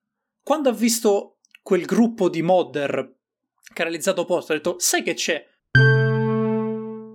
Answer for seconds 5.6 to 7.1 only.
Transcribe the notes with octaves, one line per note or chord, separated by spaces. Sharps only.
C3 A3 G6